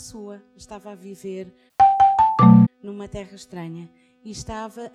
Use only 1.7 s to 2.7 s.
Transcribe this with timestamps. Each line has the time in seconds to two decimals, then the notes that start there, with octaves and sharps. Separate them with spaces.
1.80 G5
2.00 G5
2.19 A5
2.39 B2 F#3 A3 D6